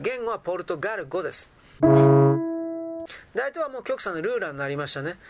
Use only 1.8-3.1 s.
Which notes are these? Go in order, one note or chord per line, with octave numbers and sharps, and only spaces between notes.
C#3 E4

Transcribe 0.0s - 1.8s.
言語はポルトガル語です。